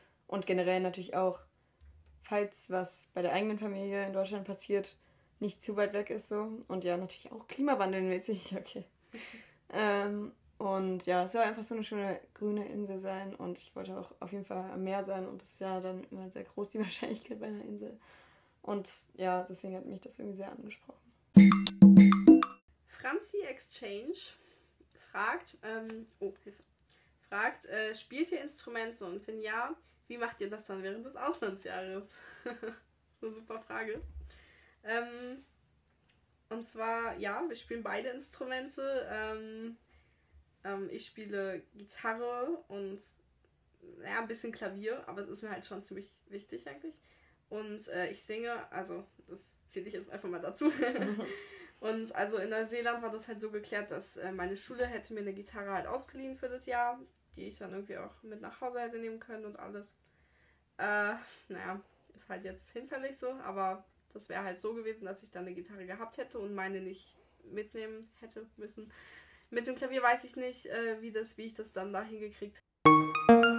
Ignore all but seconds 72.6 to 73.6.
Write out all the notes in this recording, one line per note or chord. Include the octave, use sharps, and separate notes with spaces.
D#3 C#6
D#6
A#3
F6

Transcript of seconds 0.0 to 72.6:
Und generell natürlich auch, falls was bei der eigenen Familie in Deutschland passiert, nicht zu weit weg ist so. Und ja, natürlich auch klimawandelmäßig, okay. ähm, und ja, es soll einfach so eine schöne grüne Insel sein und ich wollte auch auf jeden Fall am Meer sein und es ist ja dann immer sehr groß, die Wahrscheinlichkeit bei einer Insel. Und ja, deswegen hat mich das irgendwie sehr angesprochen. Franzi Exchange fragt, ähm, oh, Hilfe, fragt, äh, spielt ihr Instrumente und wenn ja, wie macht ihr das dann während des Auslandsjahres? das ist eine super Frage. Ähm, und zwar, ja, wir spielen beide Instrumente. Ähm, ähm, ich spiele Gitarre und ja, ein bisschen Klavier, aber es ist mir halt schon ziemlich wichtig eigentlich. Und äh, ich singe, also das zähle ich jetzt einfach mal dazu. und also in Neuseeland war das halt so geklärt, dass äh, meine Schule hätte mir eine Gitarre halt ausgeliehen für das Jahr, die ich dann irgendwie auch mit nach Hause hätte nehmen können und alles. Äh, naja, ist halt jetzt hinfällig so, aber das wäre halt so gewesen, dass ich dann eine Gitarre gehabt hätte und meine nicht mitnehmen hätte müssen. Mit dem Klavier weiß ich nicht, äh, wie, das, wie ich das dann da hingekriegt